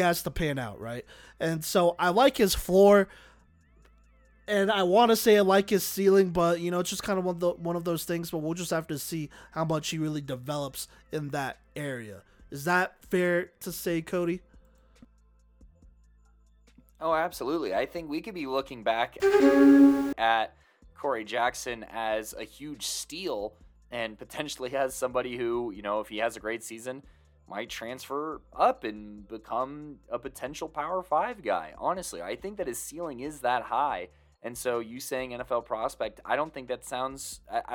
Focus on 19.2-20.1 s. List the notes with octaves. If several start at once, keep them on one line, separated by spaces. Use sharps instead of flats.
G4
G#4
C#4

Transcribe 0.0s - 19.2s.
has to pan out, right? And so I like his floor, and I want to say I like his ceiling, but you know, it's just kind of one of, the, one of those things. But we'll just have to see how much he really develops in that area. Is that fair to say, Kodey? Oh, absolutely. I think we could be looking back